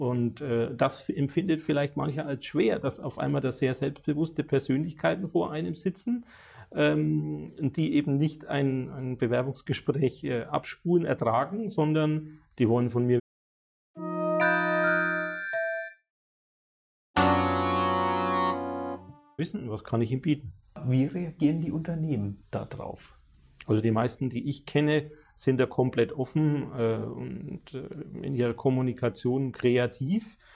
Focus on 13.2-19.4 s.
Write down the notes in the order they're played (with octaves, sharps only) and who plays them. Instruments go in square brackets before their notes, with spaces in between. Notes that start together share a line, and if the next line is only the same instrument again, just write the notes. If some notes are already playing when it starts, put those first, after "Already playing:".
[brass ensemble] F3 D#4 D#5
[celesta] F5 B5 F#6 [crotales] G6 A6 D7
[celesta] F6 F#6
E5
[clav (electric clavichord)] F#2 F#5 [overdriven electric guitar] F#3 [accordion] B3 C#4 F4 [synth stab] D4